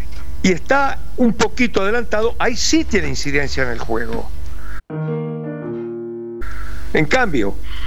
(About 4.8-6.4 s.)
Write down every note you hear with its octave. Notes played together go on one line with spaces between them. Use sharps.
D#3
A#3
A#3
D4
A#2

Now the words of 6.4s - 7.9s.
En cambio,